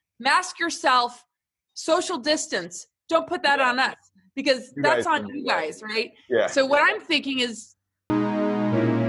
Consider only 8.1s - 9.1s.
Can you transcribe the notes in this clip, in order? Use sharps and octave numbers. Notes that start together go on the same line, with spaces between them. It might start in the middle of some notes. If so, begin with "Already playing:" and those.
Already playing: B2 G#3 D#4
A#2 A#3 C#4 E4